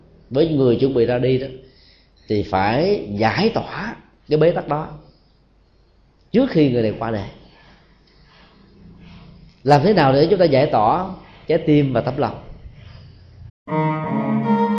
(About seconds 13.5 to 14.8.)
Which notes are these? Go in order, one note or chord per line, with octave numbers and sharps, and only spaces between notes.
D#3
C#3 A3
G#3 A#4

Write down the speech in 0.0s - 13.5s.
với người chuẩn bị ra đi đó, thì phải giải tỏa cái bế tắc đó trước khi người này qua đời. Làm thế nào để chúng ta giải tỏa trái tim và tấm lòng?